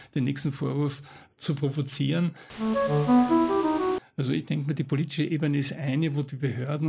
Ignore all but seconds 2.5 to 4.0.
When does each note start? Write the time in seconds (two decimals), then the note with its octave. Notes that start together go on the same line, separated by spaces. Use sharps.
2.58 A3
2.75 C#5
2.88 D3
3.07 B3
3.30 E4
3.49 G4
3.63 D#4
3.79 F#4